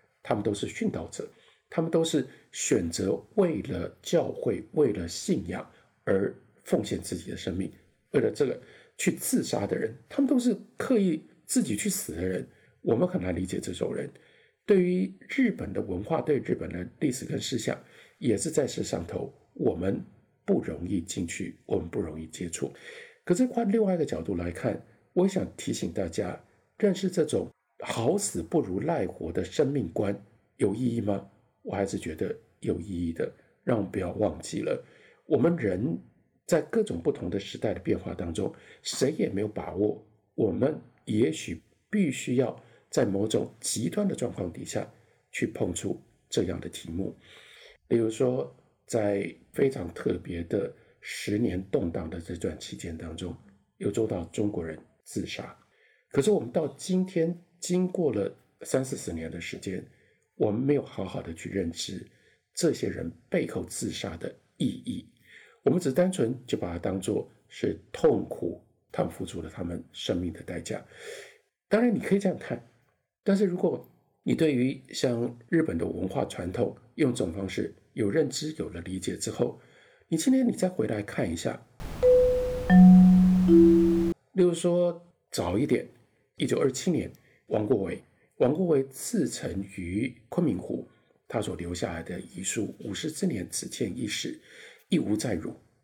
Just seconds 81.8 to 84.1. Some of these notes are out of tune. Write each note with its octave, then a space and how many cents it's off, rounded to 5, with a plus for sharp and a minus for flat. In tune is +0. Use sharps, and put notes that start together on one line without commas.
B4 +30
F#3 -15
E4 +30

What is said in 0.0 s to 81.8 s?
他们都是殉道者。他们都是选择为了教会、为了信仰而奉献自己的生命，为了这个去自杀的人，他们都是刻意。自己去死的人，我们很难理解这种人。对于日本的文化，对日本的历史跟思想，也是在这上头，我们不容易进去，我们不容易接触。可是换另外一个角度来看，我也想提醒大家，认识这种好死不如赖活的生命观有意义吗？我还是觉得有意义的。让我们不要忘记了，我们人在各种不同的时代的变化当中，谁也没有把握我们。也许必须要在某种极端的状况底下去碰触这样的题目，比如说在非常特别的十年动荡的这段期间当中，有做到中国人自杀。可是我们到今天，经过了三四十年的时间，我们没有好好的去认知这些人背后自杀的意义，我们只单纯就把它当做是痛苦。他们付出了他们生命的代价。当然，你可以这样看，但是如果你对于像日本的文化传统用这种方式有认知、有了理解之后，你今天你再回来看一下，